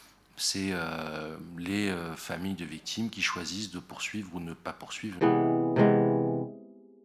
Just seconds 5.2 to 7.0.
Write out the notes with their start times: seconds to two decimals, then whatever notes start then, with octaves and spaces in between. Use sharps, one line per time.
5.21 C3 E3 G#3 B3
5.76 C3 E3 G#3 B3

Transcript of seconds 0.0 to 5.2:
c'est euh, les euh, familles de victimes qui choisissent de poursuivre ou ne pas poursuivre